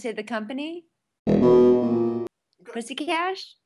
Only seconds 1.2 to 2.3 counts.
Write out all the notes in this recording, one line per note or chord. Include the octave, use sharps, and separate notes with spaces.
E1
B2
A#2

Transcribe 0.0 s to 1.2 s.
say the company,